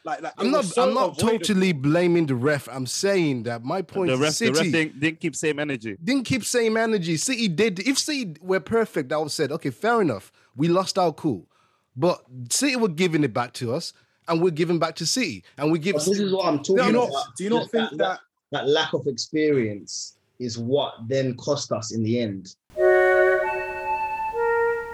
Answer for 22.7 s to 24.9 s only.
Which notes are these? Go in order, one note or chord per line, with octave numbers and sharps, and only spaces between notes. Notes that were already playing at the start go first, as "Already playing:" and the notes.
F#4 C#5 D#5
A5
A#4